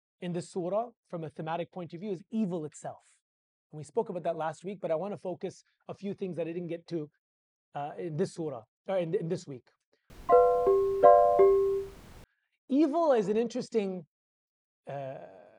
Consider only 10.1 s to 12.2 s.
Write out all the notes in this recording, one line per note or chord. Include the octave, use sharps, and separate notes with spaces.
B4 D5 F5 C6
G4
B4 D5 F5 C6
G4